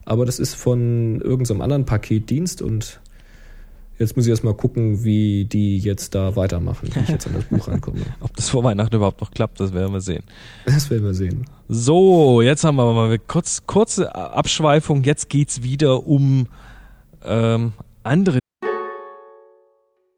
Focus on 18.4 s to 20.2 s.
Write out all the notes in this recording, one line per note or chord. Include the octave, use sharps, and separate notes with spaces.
F#4 G#4 A4 C#5